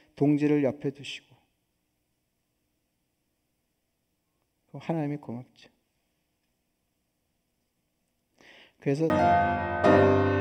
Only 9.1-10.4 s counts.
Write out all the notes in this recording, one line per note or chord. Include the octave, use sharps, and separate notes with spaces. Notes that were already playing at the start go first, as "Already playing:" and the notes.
Already playing: G1 F2 F3 D#4 D#5
F5
G1 G2 G3 C4 D#4 D#5